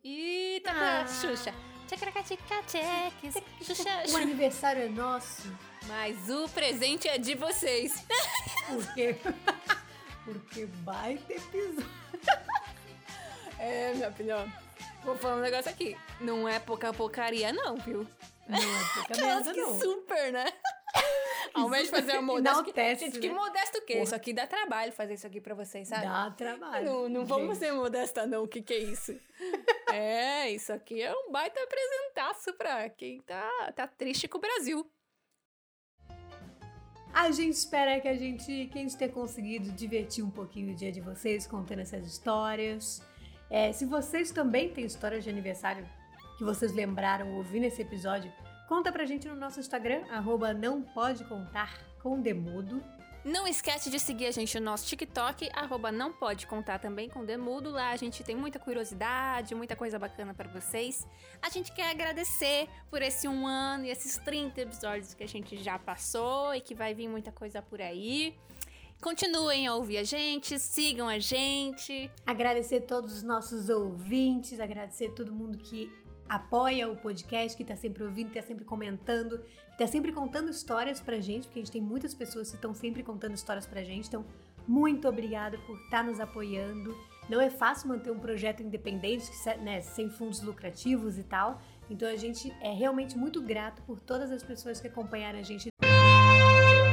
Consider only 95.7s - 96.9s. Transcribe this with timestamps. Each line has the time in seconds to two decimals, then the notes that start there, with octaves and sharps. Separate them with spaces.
95.83 G#2 C5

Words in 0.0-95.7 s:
E tá Ah. Xuxa. Xuxa, O aniversário é nosso. Mas o presente é de vocês. Porque, porque baita episódio. É, minha filha. Vou falar um negócio aqui. Não é pouca porcaria, não, viu? Não é pouca merda, não. super, né? Ao invés de fazer uma modéstia. Gente, que né? modesto o quê? Porra. Isso aqui dá trabalho fazer isso aqui pra vocês, sabe? Dá trabalho. Não, não vamos ser modesta, não. O que, que é isso? é, isso aqui é um baita apresentaço pra quem tá, tá triste com o Brasil. A gente espera que a gente, que a gente tenha conseguido divertir um pouquinho o dia de vocês contando essas histórias. É, se vocês também têm histórias de aniversário que vocês lembraram ouvindo esse episódio, conta pra gente no nosso Instagram, arroba não pode contar com demudo. Não esquece de seguir a gente no nosso TikTok, arroba não pode contar também com Demudo. Lá a gente tem muita curiosidade, muita coisa bacana pra vocês. A gente quer agradecer por esse um ano e esses 30 episódios que a gente já passou e que vai vir muita coisa por aí. Continuem a ouvir a gente, sigam a gente. Agradecer todos os nossos ouvintes, agradecer todo mundo que apoia o podcast, que tá sempre ouvindo, que tá sempre comentando, que tá sempre contando histórias pra gente, porque a gente tem muitas pessoas que estão sempre contando histórias pra gente. Então, muito obrigada por estar tá nos apoiando. Não é fácil manter um projeto independente, né, sem fundos lucrativos e tal. Então a gente é realmente muito grato por todas as pessoas que acompanharam a gente